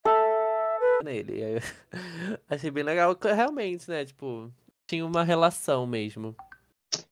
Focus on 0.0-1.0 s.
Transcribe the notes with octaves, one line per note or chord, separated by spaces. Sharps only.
A4 E5
B4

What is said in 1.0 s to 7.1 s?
nele. Aí achei bem legal, realmente, né? Tipo, tinha uma relação mesmo.